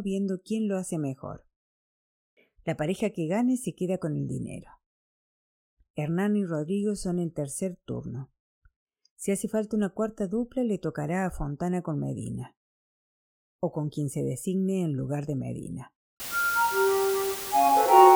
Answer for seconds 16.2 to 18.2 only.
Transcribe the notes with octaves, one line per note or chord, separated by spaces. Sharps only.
F6
A#5 F6
G4
C#4 F5 G#5
A4 B4 C5
F4 F#4 G5 A#5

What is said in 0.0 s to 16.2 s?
viendo quién lo hace mejor. La pareja que gane se queda con el dinero. Hernán y Rodrigo son el tercer turno. Si hace falta una cuarta dupla, le tocará a Fontana con Medina. O con quien se designe en lugar de Medina.